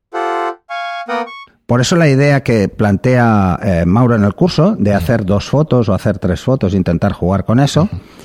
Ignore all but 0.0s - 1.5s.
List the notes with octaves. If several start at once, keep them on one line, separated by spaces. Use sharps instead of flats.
F4 G4 A4 C5 F#5
F5 G#5 C#6
A#3 B3 A#4 F#5 G5 D#6
C#6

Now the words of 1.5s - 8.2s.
Por eso la idea que plantea eh, Mauro en el curso de hacer dos fotos o hacer tres fotos, intentar jugar con eso,